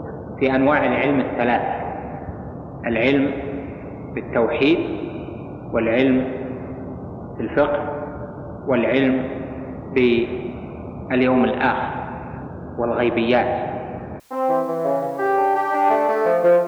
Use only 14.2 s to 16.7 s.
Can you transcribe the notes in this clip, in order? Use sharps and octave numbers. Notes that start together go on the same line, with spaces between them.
C4
E3
E3
C#3
C#3
G4
D4
G4
D4
A3
A3
F3
F3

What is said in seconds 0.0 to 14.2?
في أنواع العلم الثلاث العلم بالتوحيد والعلم في الفقه والعلم باليوم الآخر والغيبيات.